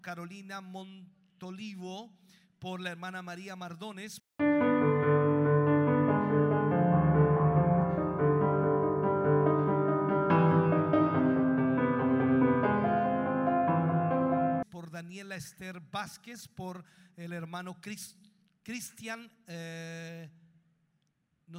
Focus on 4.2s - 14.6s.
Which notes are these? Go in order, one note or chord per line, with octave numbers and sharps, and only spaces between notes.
D4
B3
D3
D3
D4
D3
D4
B3
G#3
D3
G#3
F3
D#2
D3
D#2
F3
G3
D#4
D3
G3
D3
D#4
G3
D3
D#4
G3
D#4
G3
E3
E3
D#4
D#4
C3
C3
C3
B3
C3
C3
B3
G#3
F4
C4
C4
F4
E3
F4
C4
F4